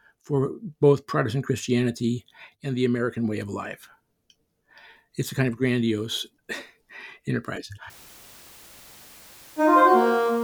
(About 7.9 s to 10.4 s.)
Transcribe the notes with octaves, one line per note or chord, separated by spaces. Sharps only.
D#4
F4
C5
F#4
A#3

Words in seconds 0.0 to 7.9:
for both Protestant Christianity and the American way of life. It's a kind of grandiose enterprise.